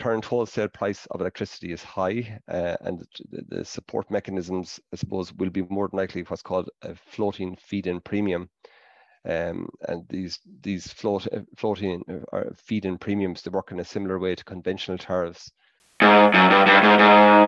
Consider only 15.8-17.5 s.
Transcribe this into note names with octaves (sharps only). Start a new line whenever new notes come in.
G#2
F#2
G2
G2
G#2
G#2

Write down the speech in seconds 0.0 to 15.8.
current wholesale price of electricity is high, uh, and the, the, support mechanisms, I suppose, will be more than likely what's called a floating feed-in premium, um, and these these float, floating or feed-in premiums they work in a similar way to conventional tariffs.